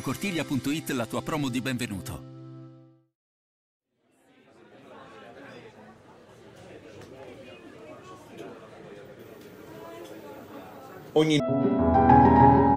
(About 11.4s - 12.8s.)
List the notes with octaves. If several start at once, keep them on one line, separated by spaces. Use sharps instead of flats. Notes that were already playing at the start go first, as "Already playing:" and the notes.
Already playing: B3 E5
C#3
G3
E2
E2 G5
C#3 G#5
G3 A#5
A#5
C#3 G#5
G3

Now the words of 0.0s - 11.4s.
cortiglia.it la tua promo di benvenuto. Ogni